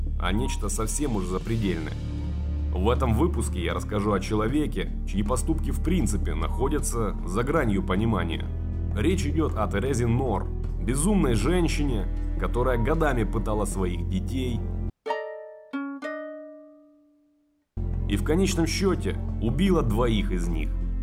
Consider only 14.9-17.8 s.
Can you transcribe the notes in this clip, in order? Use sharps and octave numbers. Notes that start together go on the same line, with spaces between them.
A4 D5 D#5 A#5
C#4
D4 D#5